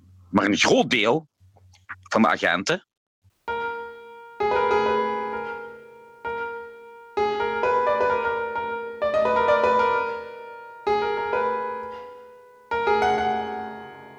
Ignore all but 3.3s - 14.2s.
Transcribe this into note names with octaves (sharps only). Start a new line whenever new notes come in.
A#4
G#4
B4
A#4
G#4
B4
A#4
A#4
G#4
A#4
B4
D5
B4
A#4
A#4
A#4
D5
D#5
B4
A#4
D5
B4
A#4
G#4
A#4
A#4
B4
A#4
G#4
F#5
F#5